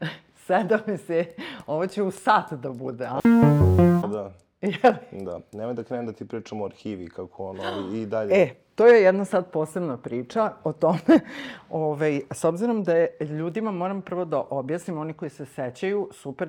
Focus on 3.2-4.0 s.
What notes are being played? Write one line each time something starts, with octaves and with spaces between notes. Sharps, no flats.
A#3
D3
F#2
F3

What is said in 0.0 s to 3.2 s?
sedam meseci, ovo će u sat da bude, a?